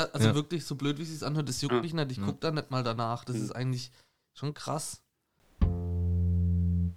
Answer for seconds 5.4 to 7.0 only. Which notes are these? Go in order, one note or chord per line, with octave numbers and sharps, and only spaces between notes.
F2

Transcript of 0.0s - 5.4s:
Ja, also Ja. wirklich so blöd, wie es sich anhört, das juckt Ja. mich nicht. Ich gucke da nicht mal danach. Das Mhm. ist eigentlich schon krass.